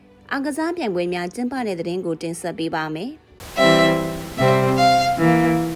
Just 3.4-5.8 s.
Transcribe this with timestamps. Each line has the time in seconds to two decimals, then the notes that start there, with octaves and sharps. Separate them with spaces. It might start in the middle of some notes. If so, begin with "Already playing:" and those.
3.57 E3 G3 C4 E5
4.37 C3 G3 C4 E5
4.77 F5
5.17 E3 A#3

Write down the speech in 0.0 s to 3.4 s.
အကစားပြိုင်ပွဲများကျင်းပတဲ့တဲ့တင်ကိုတင်ဆက်ပေးပါမယ်။